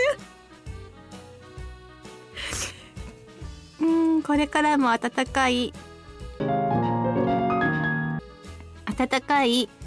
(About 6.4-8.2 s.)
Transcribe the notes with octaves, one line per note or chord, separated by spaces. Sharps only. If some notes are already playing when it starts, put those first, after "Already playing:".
Already playing: C3 D#3 G#3 C#5
F5
A#2 F3 A#3 G#5
A#5
C5
C#3 F#3 A#3 C#5
F5
F5
D#6
D#3 A#3 G#6
G#6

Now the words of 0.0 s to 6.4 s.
れ？これからも温かい、